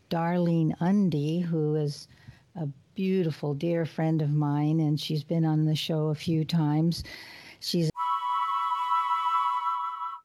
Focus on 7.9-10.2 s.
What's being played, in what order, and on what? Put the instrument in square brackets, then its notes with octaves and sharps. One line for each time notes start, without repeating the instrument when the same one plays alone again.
[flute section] B5 C#6 E6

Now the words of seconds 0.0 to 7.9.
Darlene Undy, who is a beautiful, dear friend of mine, and she's been on the show a few times. She's